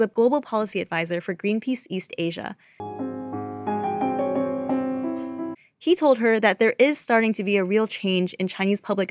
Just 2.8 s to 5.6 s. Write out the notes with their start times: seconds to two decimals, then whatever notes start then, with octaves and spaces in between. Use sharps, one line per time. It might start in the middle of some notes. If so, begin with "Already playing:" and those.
Already playing: G#2 G#3 G#5
2.99 C4
3.33 G#2
3.66 G#3 G#5
3.84 G5
4.01 C4 G5
4.19 C#5
4.35 C4 C#5
4.69 C4
5.03 E4
5.38 E4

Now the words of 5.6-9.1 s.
He told her that there is starting to be a real change in Chinese public